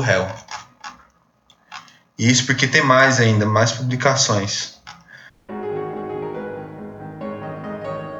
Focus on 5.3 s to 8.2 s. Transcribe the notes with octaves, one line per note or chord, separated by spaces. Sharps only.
G#2 F#4
G#4
D#3 F#4
G#2 F#4
D#3 G#4
A#4
G#2 B4
D#3
G#2
D#3
G#2 C#5
D#3 D#5
G#2 D#5
D#5
D#3 C#5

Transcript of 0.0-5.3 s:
Hell. Isso porque tem mais ainda, mais publicações.